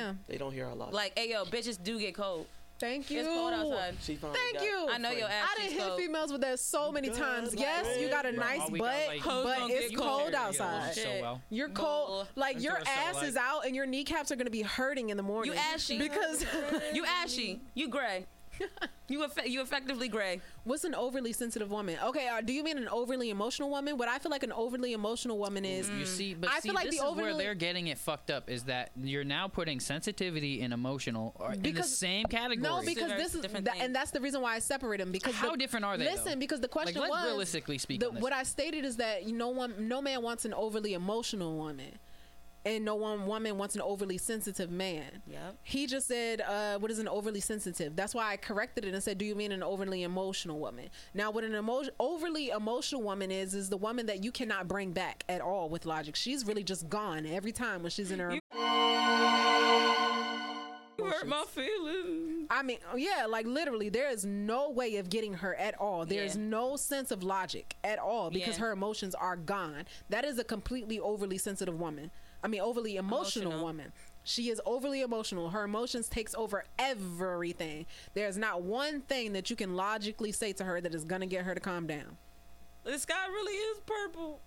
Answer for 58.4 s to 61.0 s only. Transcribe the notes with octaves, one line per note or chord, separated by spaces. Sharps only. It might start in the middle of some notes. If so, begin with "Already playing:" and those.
A#3 D4 F#5 C6 F#6